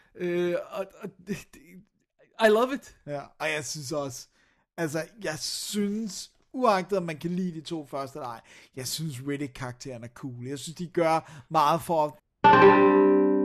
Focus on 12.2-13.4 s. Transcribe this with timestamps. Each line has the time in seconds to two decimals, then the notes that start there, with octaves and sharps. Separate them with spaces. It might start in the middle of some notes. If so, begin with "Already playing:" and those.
12.44 D4
12.53 C4
12.62 G3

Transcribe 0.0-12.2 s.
øh, og, og det, det, I love it. Ja, og jeg synes også, altså, jeg synes, uagtet om man kan lide de to første eller ej, jeg synes Riddick-karakteren er cool. Jeg synes, de gør meget for at...